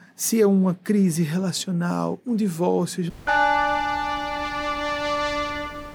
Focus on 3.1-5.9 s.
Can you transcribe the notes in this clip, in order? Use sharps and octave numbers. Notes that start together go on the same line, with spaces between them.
D4 G#5 A5 F#6